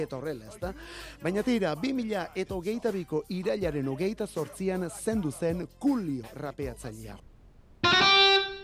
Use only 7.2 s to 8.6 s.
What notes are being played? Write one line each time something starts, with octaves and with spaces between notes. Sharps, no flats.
F4
F#4
G4